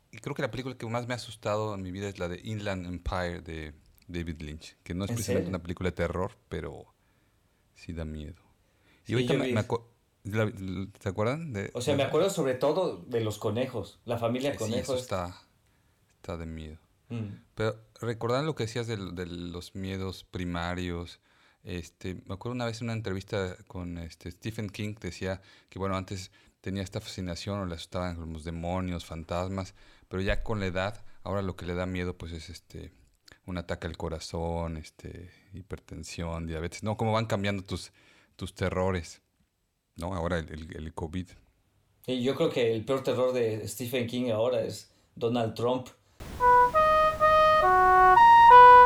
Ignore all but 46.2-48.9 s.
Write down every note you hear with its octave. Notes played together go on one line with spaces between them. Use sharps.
B4
D#5
D#5
F#4
A#5
B4